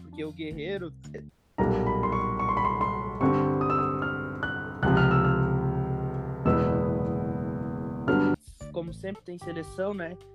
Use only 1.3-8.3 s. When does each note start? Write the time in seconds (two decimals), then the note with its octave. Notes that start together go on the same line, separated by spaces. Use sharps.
1.58 B1 A#2 G3 A#3 A#5
1.87 B5
2.03 C6
2.12 C#6
2.39 C#6
2.49 C6
2.57 B5
2.65 C6
2.81 C6
3.21 G2 D3 G3 C4 C#6
3.61 D#6
3.70 E6
3.78 D#6
4.02 F6
4.43 F#6
4.83 C#2 C3 F3 F#6
4.97 F6
5.11 E6
5.24 F6
6.45 F#1 E2 B2 G#3 B3 E6
8.07 G2 D3 F#3 B3 D4 F6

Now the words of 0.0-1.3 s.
Porque o Guerreiro,